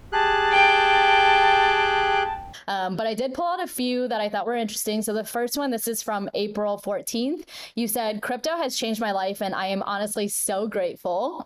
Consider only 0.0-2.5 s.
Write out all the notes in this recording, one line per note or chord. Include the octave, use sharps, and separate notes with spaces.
G4 G#4 A5 F#6
G5